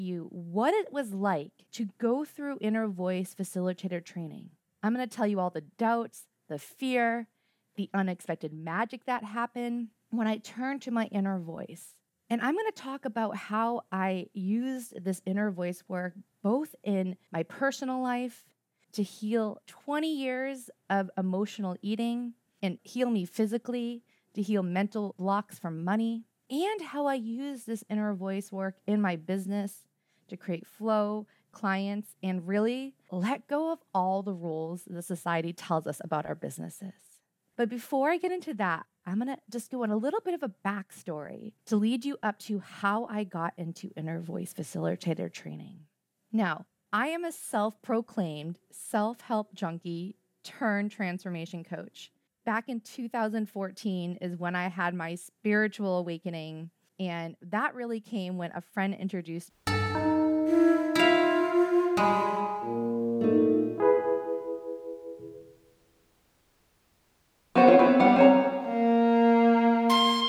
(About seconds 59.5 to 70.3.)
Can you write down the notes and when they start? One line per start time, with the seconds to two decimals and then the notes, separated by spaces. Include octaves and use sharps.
59.67 G2 A4
59.95 D#4
60.47 E4
60.95 E4 F4 F5
61.97 G3 G#3 B5
62.63 A#2
63.21 A3 D#4
63.78 E4 G#4 B4
67.55 B3 F#4 A#4 C5 F#5
67.67 C4 F4 C#5
67.79 B3 C4 E4
68.00 G3 B3 F#5
68.16 C4 C#5 A#5
68.65 A#3
69.90 C6